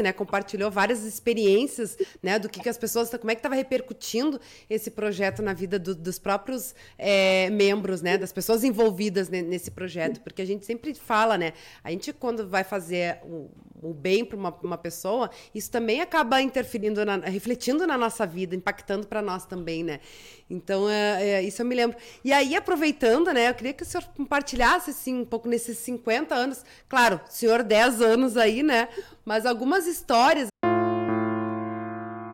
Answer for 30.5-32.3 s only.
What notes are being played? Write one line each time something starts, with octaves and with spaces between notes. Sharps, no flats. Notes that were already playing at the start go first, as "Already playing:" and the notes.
A2 F4
A2